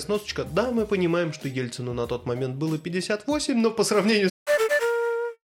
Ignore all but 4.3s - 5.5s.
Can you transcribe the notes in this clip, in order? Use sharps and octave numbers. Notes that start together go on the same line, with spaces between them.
D5
A4
D5
A#4